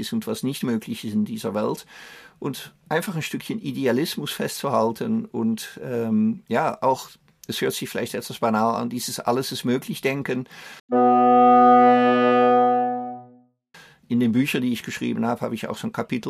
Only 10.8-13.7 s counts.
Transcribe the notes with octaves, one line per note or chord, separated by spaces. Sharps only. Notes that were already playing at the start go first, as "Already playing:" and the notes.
B2 B3